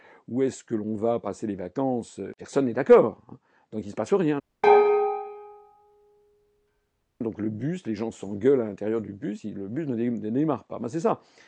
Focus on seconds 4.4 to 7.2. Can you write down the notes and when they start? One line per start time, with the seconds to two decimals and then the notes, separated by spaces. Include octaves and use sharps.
4.63 G#4 G5 G#5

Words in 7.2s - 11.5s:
Donc le bus, les gens s'engueulent à l'intérieur du bus, le bus ne, démarre pas. Ben, c'est ça.